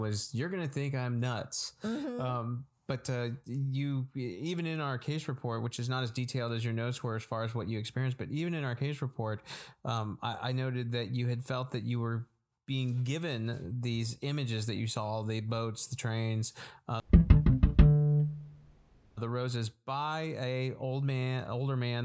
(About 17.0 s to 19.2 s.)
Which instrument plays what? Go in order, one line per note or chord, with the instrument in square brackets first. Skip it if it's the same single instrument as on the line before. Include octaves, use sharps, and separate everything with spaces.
[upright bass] E3
D3
C3
D3
D3